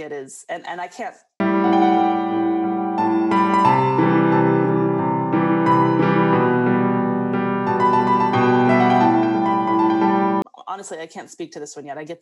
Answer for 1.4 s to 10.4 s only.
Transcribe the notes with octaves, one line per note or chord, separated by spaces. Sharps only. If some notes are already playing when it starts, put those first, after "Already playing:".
Already playing: A2 G3 E5
A2 F#5
G5
F#5
G3
A2
G3
A2 A5
G3 B5
B5
C3 A5
E3 G3
C3 A5
E3 G3
C3
E3 G3
C3 B5
E3 G3
B2
G3
B2
G3
B2 A5
B5
A5
G3
B5
A5
B2 G5
G3 E5
F#5
G5
A2 A5
G5
G3
B5
A2 B5
A5
G5
G3 A5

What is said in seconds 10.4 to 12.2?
honestly I can't speak to this one yet. I get